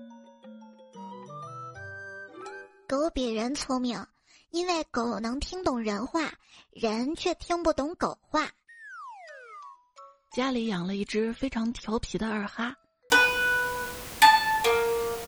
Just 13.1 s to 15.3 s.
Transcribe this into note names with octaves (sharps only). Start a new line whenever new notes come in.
B4
A5
A#3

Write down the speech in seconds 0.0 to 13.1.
狗比人聪明。”因为狗能听懂人话，人却听不懂狗话。家里养了一只非常调皮的二哈，